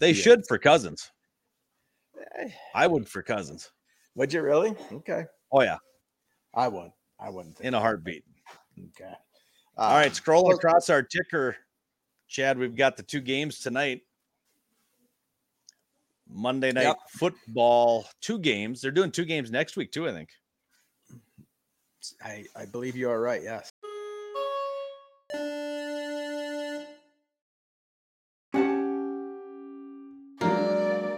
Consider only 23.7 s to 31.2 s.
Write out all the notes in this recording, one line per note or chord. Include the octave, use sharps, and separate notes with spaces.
G#4
C#5
D4 D5
C#4 G4 F#5 A5
F#3 G#3 A#3 D4 D5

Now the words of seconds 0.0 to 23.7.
No, they Fields. should for Cousins. Eh. I would for Cousins. Would you really? Okay. Oh yeah, I would. I wouldn't. In a heartbeat. Okay. Uh, All right, scroll across our ticker, Chad. We've got the two games tonight. Monday night yep. football, two games. They're doing two games next week too. I think. I, I believe you are right. Yes.